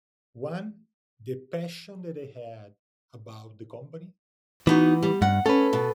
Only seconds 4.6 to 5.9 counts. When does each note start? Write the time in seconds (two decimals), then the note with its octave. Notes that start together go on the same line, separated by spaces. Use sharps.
4.67 E3 B3 D#4 F#4
5.03 G3
5.22 G2 F#5
5.46 C#4 A4 B4
5.73 B2